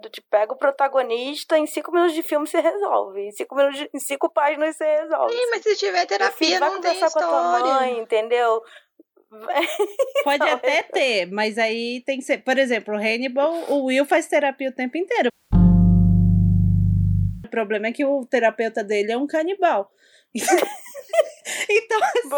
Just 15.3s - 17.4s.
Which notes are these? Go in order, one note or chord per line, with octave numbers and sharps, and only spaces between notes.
G1 F3